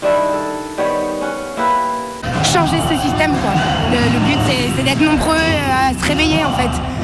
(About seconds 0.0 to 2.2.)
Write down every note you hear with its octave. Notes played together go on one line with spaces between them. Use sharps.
D#3 G3 D4 E4
A4
D#3 G3 B3 C#5
C#4 F#5
A#3 E4 G4 B4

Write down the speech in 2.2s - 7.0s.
changer ce système. Quoi. Le, but, c'est d'être nombreux euh, à se réveiller, en fait.